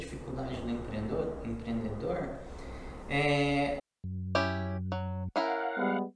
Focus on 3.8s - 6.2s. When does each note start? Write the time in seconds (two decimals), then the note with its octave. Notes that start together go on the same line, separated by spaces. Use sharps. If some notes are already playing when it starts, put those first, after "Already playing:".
4.04 F#2
4.35 C#4 E4 G4
4.92 F#3
5.36 C#4 E4 A#4 F5 F#5
5.78 G3 G#3 B3